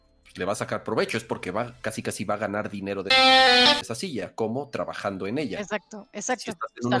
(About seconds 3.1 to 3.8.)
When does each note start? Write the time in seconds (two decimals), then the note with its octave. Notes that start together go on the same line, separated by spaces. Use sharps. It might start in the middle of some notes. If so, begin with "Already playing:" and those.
Already playing: C4
3.47 B3
3.66 D4